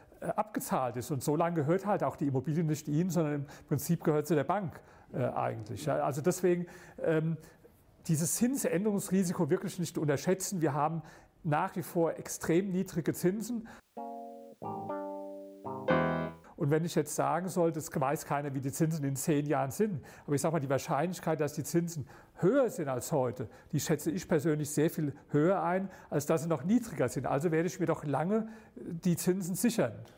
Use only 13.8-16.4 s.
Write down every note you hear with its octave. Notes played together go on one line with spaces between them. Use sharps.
A#3 C#4
A1 G#2 G4
G3 D4
G#2 C3
E2 G#3 F#4 G4 C5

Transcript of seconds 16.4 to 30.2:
Und wenn ich jetzt sagen sollte, es weiß keiner, wie die Zinsen in zehn Jahren sind, aber ich sage mal, die Wahrscheinlichkeit, dass die Zinsen höher sind als heute, die schätze ich persönlich sehr viel höher ein, als dass sie noch niedriger sind. Also werde ich mir doch lange die Zinsen sichern.